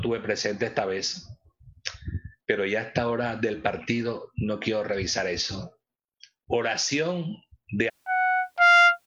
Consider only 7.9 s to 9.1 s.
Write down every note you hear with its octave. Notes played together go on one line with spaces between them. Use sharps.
F#5
F5